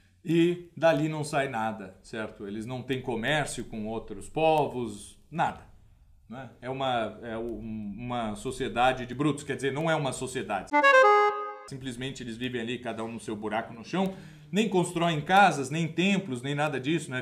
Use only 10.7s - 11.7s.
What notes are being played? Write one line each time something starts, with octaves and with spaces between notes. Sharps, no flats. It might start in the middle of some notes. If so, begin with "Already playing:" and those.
D4
C#5
C5
G#4